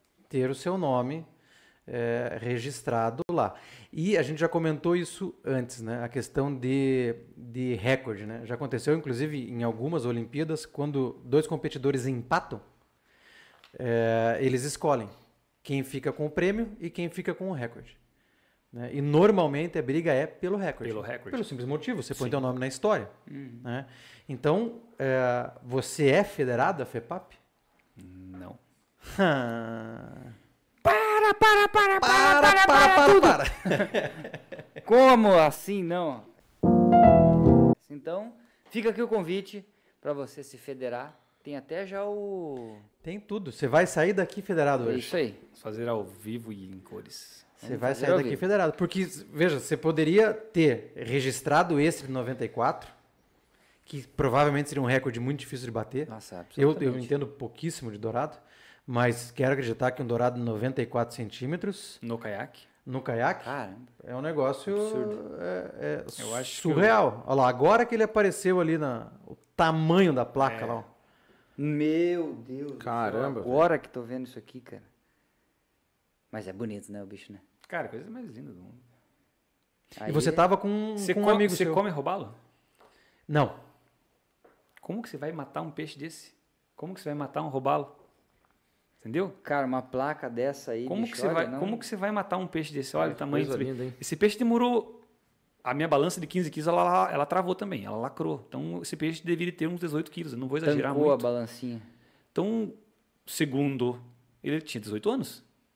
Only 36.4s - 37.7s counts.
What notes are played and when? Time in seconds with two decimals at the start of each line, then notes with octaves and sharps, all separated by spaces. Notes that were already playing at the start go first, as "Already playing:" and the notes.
36.63 G2 F3 A#3
36.92 F5
37.03 E1 E2 E3 E5
37.44 E2 C3 E3 A#3